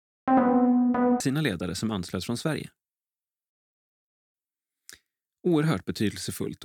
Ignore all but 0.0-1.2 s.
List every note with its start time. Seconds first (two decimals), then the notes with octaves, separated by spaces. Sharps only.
0.28 C4
0.37 B3
0.94 B3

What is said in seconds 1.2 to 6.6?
sina ledare som anslöt från Sverige. Oerhört betydelsefullt